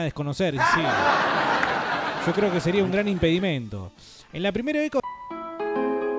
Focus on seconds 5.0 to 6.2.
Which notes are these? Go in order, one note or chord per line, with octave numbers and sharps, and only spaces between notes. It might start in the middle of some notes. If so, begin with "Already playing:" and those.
B5
E4
G#4
C4
G#4